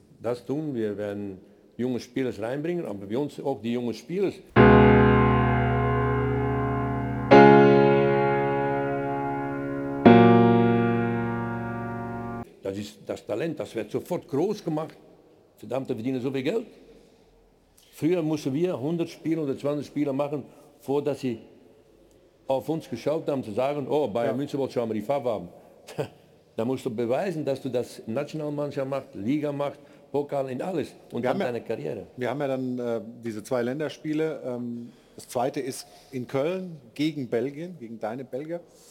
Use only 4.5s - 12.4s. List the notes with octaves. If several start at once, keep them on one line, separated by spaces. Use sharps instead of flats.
C#2 B2 G#3
C#3 G#3 C#4 F4
A#2 F#3 A#3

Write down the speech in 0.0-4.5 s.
das tun. Wir werden junge Spieler reinbringen, aber bei uns auch die jungen Spieler,